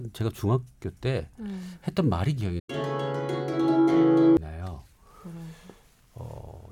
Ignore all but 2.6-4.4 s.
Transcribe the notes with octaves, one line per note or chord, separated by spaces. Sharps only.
C#3 A3 C#5
B4
C#5
B4
F#4
E4
C#4
E4
C#3 E3 A3 F#4
E4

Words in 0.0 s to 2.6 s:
한 제가 중학교 때 음. 했던 말이 기억이